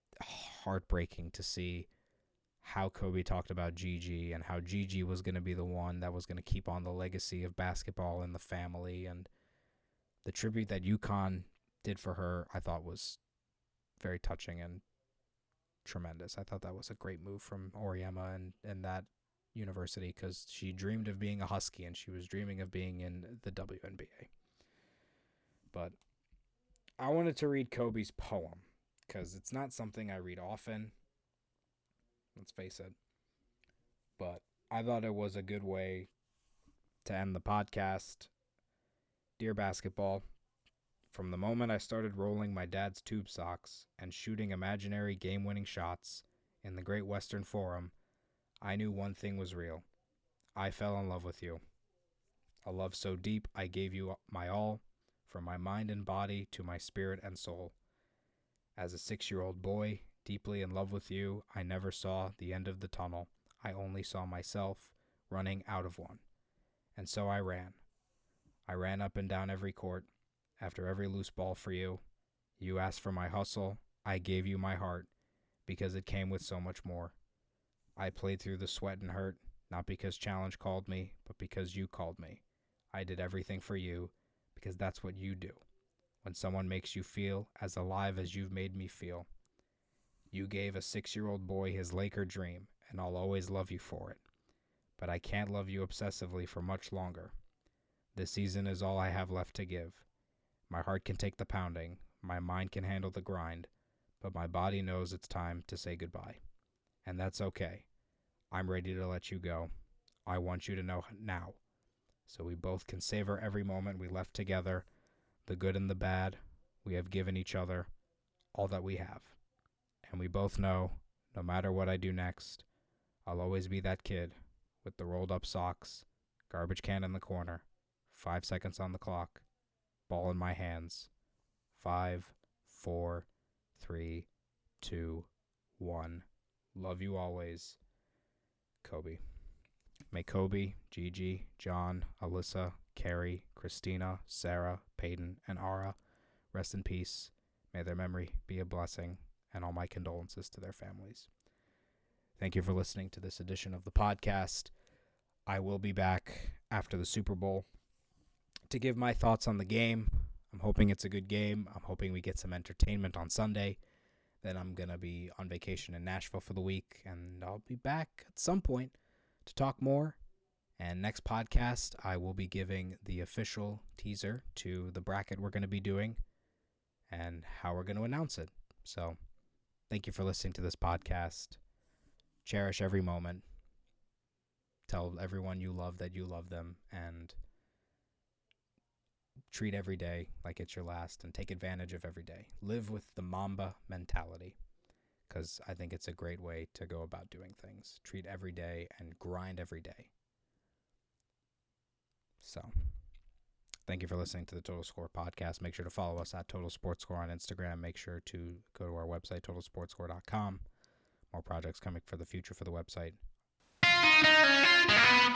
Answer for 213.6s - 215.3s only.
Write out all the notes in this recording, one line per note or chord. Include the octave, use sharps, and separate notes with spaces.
F4
D#4
D#4
C#4
F4
G#3
A#3
B3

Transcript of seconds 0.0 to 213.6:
heartbreaking to see how Kobe talked about Gigi and how Gigi was going to be the one that was going to keep on the legacy of basketball in the family. And the tribute that UConn did for her, I thought was very touching and tremendous. I thought that was a great move from Auriemma and, and that university because she dreamed of being a Husky and she was dreaming of being in the WNBA. But I wanted to read Kobe's poem because it's not something I read often. Let's face it. But I thought it was a good way to end the podcast. Dear basketball, from the moment I started rolling my dad's tube socks and shooting imaginary game winning shots in the Great Western Forum, I knew one thing was real. I fell in love with you. A love so deep I gave you my all, from my mind and body to my spirit and soul. As a six year old boy, deeply in love with you, I never saw the end of the tunnel. I only saw myself running out of one. And so I ran. I ran up and down every court, after every loose ball for you. You asked for my hustle. I gave you my heart because it came with so much more. I played through the sweat and hurt, not because challenge called me, but because you called me. I did everything for you because that's what you do. When someone makes you feel as alive as you've made me feel. You gave a six year old boy his Laker dream, and I'll always love you for it. But I can't love you obsessively for much longer. This season is all I have left to give. My heart can take the pounding, my mind can handle the grind, but my body knows it's time to say goodbye. And that's okay. I'm ready to let you go. I want you to know now. So we both can savor every moment we left together, the good and the bad we have given each other, all that we have. And we both know, no matter what I do next, I'll always be that kid with the rolled up socks, garbage can in the corner, five seconds on the clock, ball in my hands. Five, four, three, two, one. Love you always. Kobe. May Kobe, Gigi, John, Alyssa, Keri, Christina, Sarah, Payton, and Ara rest in peace. May their memory be a blessing, and all my condolences to their families. Thank you for listening to this edition of the podcast. I will be back after the Super Bowl to give my thoughts on the game. I'm hoping it's a good game. I'm hoping we get some entertainment on Sunday. Then I'm going to be on vacation in Nashville for the week, and I'll be back at some point to talk more. And next podcast, I will be giving the official teaser to the bracket we're going to be doing and how we're going to announce it. So, thank you for listening to this podcast. Cherish every moment. Tell everyone you love that you love them. And treat every day like it's your last and take advantage of every day. Live with the Mamba mentality because I think it's a great way to go about doing things. Treat every day and grind every day. So, thank you for listening to the Total Score podcast. Make sure to follow us at Total Sports Score on Instagram. Make sure to go to our website, totalsportscore.com. More projects coming for the future for the website.